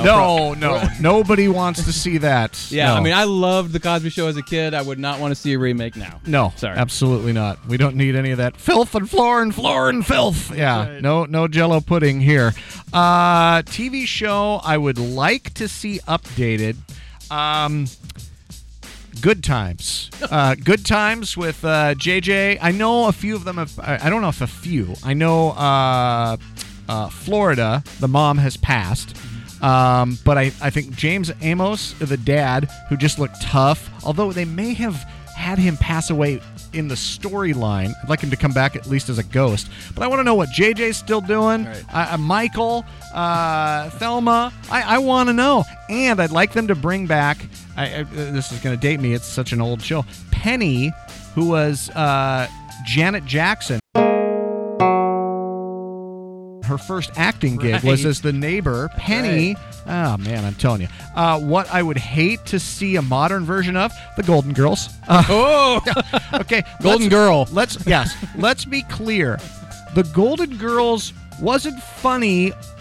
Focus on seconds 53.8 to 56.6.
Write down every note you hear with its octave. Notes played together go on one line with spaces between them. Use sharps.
G#3 A#3
F#3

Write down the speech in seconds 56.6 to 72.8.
Her first acting gig was as the neighbor. Penny. Oh man, I'm telling you. Uh, what I would hate to see a modern version of the Golden Girls. Uh, oh, okay. Golden let's- Girl. Let's yes. let's be clear. The Golden Girls wasn't funny.